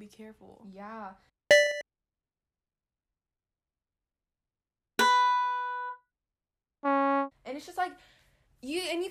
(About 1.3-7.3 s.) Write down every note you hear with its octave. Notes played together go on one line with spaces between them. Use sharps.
D5 B6
B4
C#4